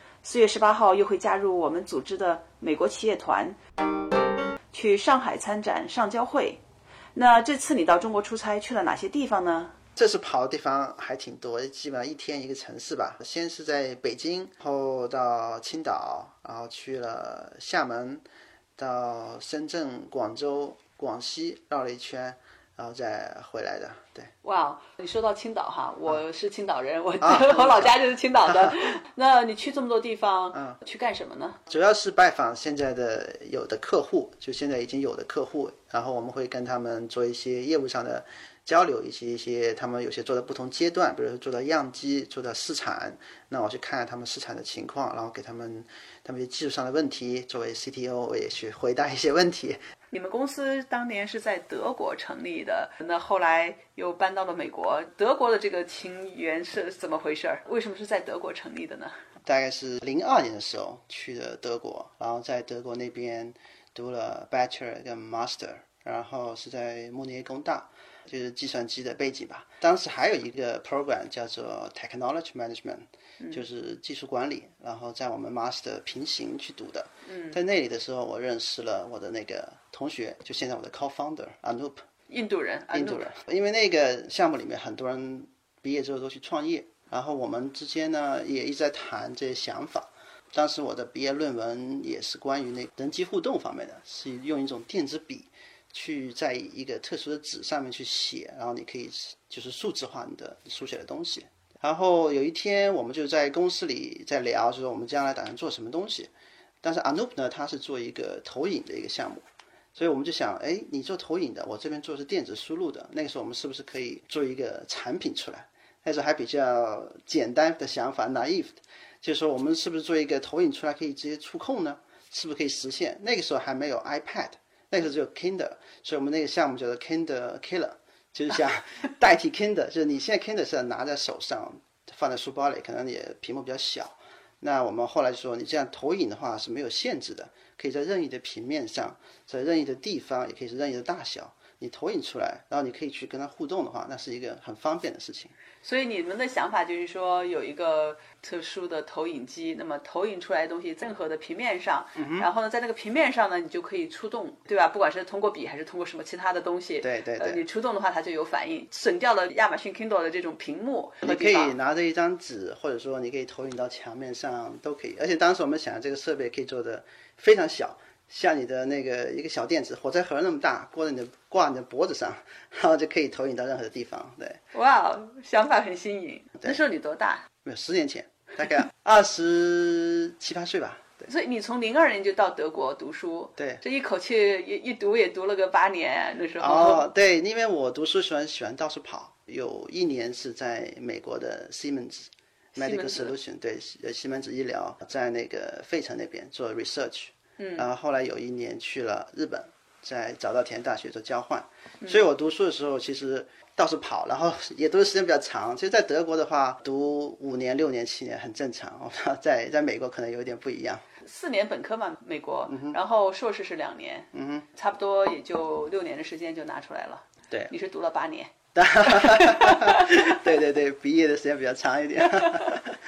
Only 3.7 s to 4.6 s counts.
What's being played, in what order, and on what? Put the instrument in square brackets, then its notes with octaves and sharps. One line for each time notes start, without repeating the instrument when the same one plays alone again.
[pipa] D#3 [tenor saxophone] G3
[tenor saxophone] C3 [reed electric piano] G3 [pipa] D4 C5 [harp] A4 A#4
[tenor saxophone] C#4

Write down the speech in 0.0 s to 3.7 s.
四月十八号又会加入我们组织的美国企业团